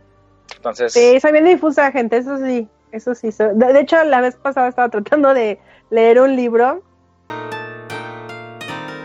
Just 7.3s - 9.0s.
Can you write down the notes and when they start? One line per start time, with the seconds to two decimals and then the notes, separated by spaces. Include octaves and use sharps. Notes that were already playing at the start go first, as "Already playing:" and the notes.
Already playing: A#2 A3 D#4 A#5
7.52 A5
7.90 A#2 A3 D#4 G5
8.29 F5
8.61 D#5
8.68 D#3 G3 C4 D#4 D5
8.88 A#4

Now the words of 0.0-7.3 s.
Entonces, Sí, está bien difusa, gente, eso sí, eso sí. De, hecho, la vez pasada estaba tratando de leer un libro